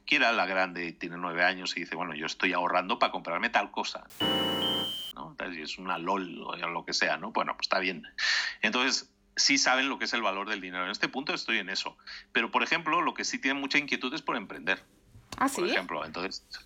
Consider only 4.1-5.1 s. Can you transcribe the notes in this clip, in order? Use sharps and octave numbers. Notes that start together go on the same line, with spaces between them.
G2 D#3 F#3 A3 C4 F#7
G7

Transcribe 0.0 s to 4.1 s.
quiera. La grande tiene nueve años y dice, bueno, yo estoy ahorrando para comprarme tal cosa,